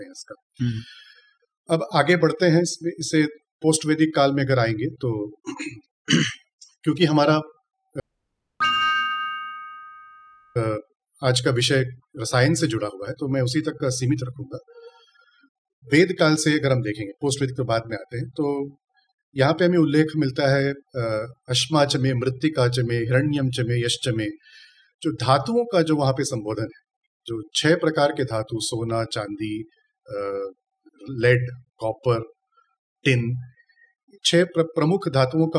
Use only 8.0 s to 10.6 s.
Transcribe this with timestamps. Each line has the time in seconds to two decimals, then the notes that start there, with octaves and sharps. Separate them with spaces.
8.60 D#6 G6 C#7 F7